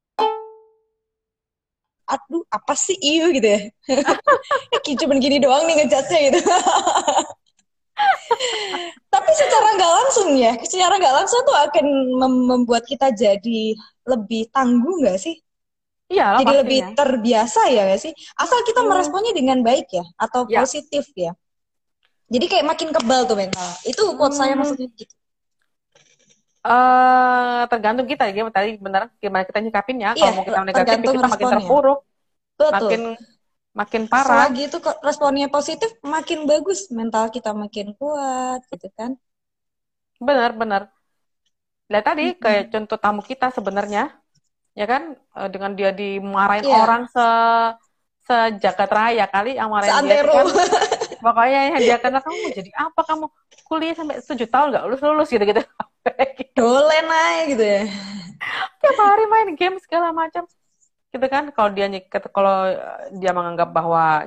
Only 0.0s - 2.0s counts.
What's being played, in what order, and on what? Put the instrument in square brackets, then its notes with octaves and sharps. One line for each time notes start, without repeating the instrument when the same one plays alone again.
[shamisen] A4 G#5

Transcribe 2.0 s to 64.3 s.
aduh apa sih iyo gitu ya. Kayak cuman gini doang nih ngejudge-nya gitu. Tapi secara nggak langsung ya, secara nggak langsung tuh akan mem- membuat kita jadi lebih tangguh nggak sih? Iya Jadi lebih pastinya. terbiasa ya nggak sih? Asal kita Hmm. meresponnya dengan baik ya, atau Ya. positif ya. Jadi kayak makin kebal tuh mental. Itu quote saya Hmm. maksudnya gitu. Eh, tergantung kita ya, tadi benar gimana kita nyikapinnya. Kalau Iya, mau kita negatif, tergantung kita makin terpuruk, Betul. makin makin parah. Selagi itu responnya positif, makin bagus mental kita makin kuat gitu kan. Benar, benar. Lihat tadi Mm-mm. kayak contoh tamu kita sebenarnya, ya kan, eh, dengan dia dimarahin Iya. orang se sejagat raya kali yang marahin dia kan pokoknya yang dia kena kamu jadi apa kamu kuliah sampai tujuh tahun nggak lulus lulus gitu gitu Dolen aja gitu ya. tiap hari main game segala macam gitu kan kalau dia kalau eh, dia menganggap bahwa